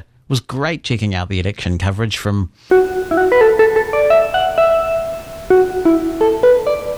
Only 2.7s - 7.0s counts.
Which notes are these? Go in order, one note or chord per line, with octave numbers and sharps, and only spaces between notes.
F#4
E4
F#4
B4
A4
A4
A4
D5
E5
F#5
E5
F#4
E4
A4
B4
D5